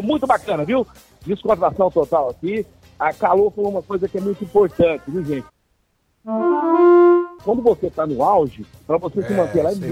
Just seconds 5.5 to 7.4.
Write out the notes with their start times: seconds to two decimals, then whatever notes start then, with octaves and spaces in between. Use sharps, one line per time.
6.27 A3
6.38 F4
6.50 D4
6.62 E4
6.73 F4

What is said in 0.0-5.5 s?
Muito bacana, viu? Descontração total aqui. A Calor falou uma coisa que é muito importante, viu, gente?